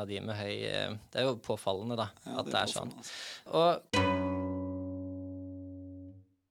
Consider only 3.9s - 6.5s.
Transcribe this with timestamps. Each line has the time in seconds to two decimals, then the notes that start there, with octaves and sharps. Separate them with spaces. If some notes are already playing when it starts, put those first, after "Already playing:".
3.93 F#2 B4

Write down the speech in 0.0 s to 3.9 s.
av de med høy eh, Det er jo påfallende, da, ja, at det er, det er sånn. Og